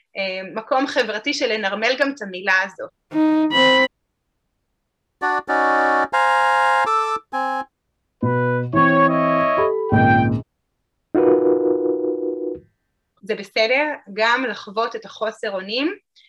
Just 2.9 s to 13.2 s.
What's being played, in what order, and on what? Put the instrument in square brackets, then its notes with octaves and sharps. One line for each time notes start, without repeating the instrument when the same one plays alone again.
[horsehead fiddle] D#4
C4 B5
[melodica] D4 F#4 D5
C#4 D#4 F#4 D5
C5 F5 G#5 A#5
A4 D6 E6
C4 G#5
[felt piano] B2 [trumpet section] B4
[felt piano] E3 C4 [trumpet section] C#5
[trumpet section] E4 C#5 D#5
[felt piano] G4 A4 B5
[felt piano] G#1 C#2 A#2 [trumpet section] G5
[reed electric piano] D#4 F4 F#4 A#4 B4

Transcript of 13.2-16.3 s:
זה בסדר גם לחוות את החוסר אונים,